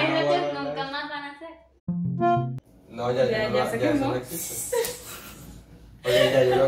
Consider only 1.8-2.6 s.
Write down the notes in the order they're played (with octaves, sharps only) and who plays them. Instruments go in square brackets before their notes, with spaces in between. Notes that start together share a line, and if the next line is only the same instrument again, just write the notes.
[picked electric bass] F3
C3
[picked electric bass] A#3 [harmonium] F4
[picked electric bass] C3